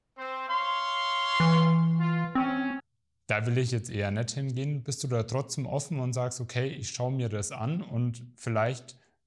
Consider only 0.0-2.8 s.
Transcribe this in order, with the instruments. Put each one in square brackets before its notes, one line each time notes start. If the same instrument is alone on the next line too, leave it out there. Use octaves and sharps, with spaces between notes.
[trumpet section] C4 C5
C#5 F5 C6
[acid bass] E3
[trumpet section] F4
[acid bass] C4 [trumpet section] C#4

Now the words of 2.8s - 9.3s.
da will ich jetzt eher nicht hingehen. Bist du da trotzdem offen und sagst, okay, ich schaue mir das an und vielleicht